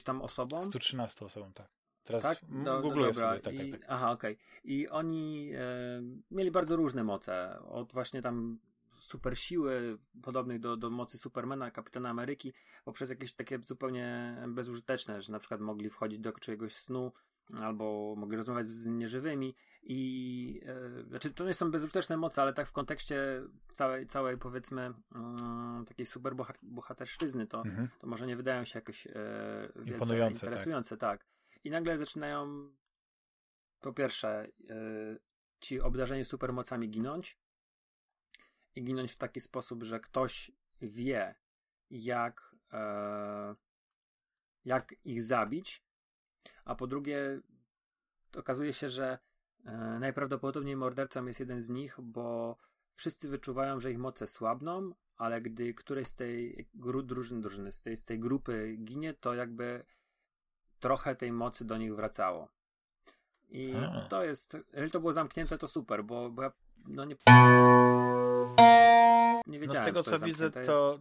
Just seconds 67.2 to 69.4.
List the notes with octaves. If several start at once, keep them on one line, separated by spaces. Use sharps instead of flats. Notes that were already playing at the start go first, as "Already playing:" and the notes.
B2
A#3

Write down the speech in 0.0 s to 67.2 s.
tam osobom. 113 osobom, tak. Teraz tak? No, no dobra. Sobie, tak, I, tak, tak. Aha, okej. Okay. I oni e, mieli bardzo różne moce. Od właśnie tam super siły, podobnych do, do mocy Supermana, Kapitana Ameryki, poprzez jakieś takie zupełnie bezużyteczne, że na przykład mogli wchodzić do czyjegoś snu, albo mogli rozmawiać z nieżywymi i e, znaczy to nie są bezużyteczne moce, ale tak w kontekście całej, całej powiedzmy mm, takiej super bohaterszczyzny to, mhm. to może nie wydają się jakoś e, Imponujące, tak. interesujące, tak. tak. I nagle zaczynają po pierwsze e, ci obdarzeni supermocami ginąć i ginąć w taki sposób, że ktoś wie jak e, jak ich zabić, a po drugie okazuje się, że e, najprawdopodobniej mordercą jest jeden z nich, bo wszyscy wyczuwają, że ich moce słabną, ale gdy któreś z tej gru, drużyny, drużyny z, tej, z tej grupy ginie, to jakby trochę tej mocy do nich wracało. I A. to jest, jeżeli to było zamknięte, to super, bo, bo ja no nie,